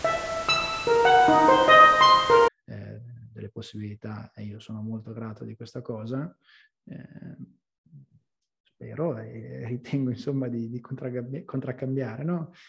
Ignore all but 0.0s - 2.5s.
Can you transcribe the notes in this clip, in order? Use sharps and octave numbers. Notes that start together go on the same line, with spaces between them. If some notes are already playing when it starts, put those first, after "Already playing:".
E5
E6
A#4
F#5
D#4
C5
D#5
C6
A#4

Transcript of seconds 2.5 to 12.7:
eh, delle possibilità e io sono molto grato di questa cosa. Eh, spero e ritengo insomma di, di contraccambiare, no?